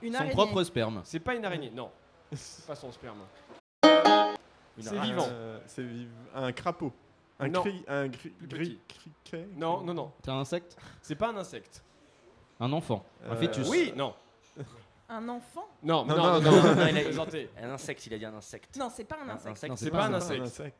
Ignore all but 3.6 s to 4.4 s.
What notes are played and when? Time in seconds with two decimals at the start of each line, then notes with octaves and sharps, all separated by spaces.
3.83 E3 D#4 D#5
4.05 G#3 D#4 G#4